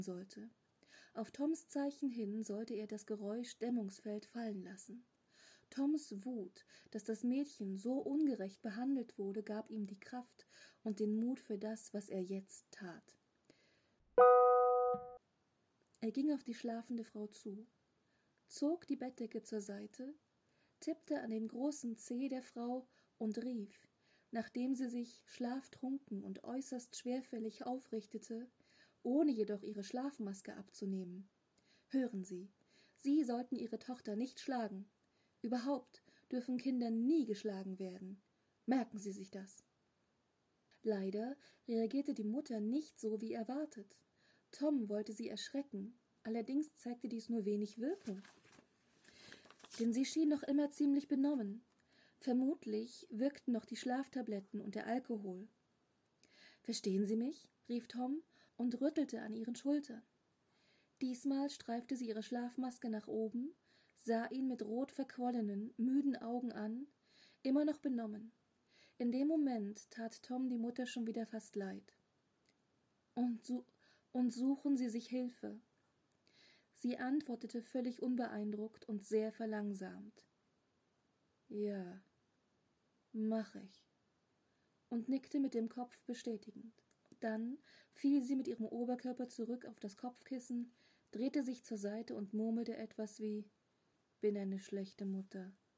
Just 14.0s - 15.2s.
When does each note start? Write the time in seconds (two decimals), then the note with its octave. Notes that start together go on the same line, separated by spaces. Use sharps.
14.18 B4 F#5 D#6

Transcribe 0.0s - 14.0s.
sollte. Auf Toms Zeichen hin sollte er das Geräusch Dämmungsfeld fallen lassen. Toms Wut, dass das Mädchen so ungerecht behandelt wurde, gab ihm die Kraft und den Mut für das, was er jetzt tat.